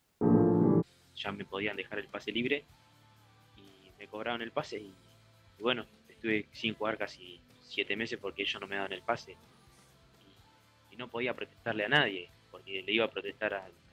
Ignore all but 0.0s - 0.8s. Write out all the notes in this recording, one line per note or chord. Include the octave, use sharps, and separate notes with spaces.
A#1 A2 F3
A2 E3 G3